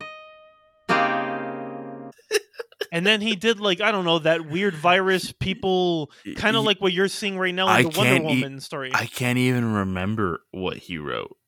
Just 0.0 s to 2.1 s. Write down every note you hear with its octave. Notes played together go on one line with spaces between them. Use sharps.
D#5
C#3 A#3 C4 D#4 G4 G#4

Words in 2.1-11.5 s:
and then he did like I don't know that weird virus people kind of like what you're seeing right now in I the Wonder e- Woman story. I can't even remember what he wrote.